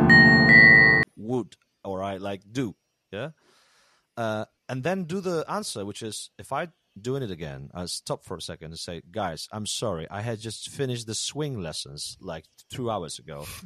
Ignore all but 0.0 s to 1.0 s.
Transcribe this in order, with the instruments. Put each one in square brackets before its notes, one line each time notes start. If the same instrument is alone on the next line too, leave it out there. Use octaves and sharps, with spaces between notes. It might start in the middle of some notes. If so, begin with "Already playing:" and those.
Already playing: [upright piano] F1 D#2 D3 F3 A3
[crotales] A#6
B6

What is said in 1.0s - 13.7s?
would or I like do, yeah uh, and then do the answer, which is if I doing it again, I stop for a second and say, guys, I'm sorry, I had just finished the swing lessons like two hours ago,